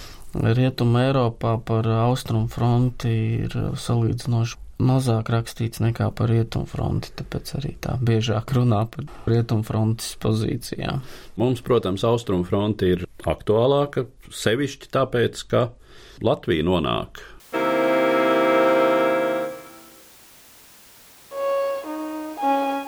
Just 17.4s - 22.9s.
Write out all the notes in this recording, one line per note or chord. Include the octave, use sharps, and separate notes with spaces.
C3 D#3 A#3 C4 E4 G4
C#5
D#4
C#4 G#5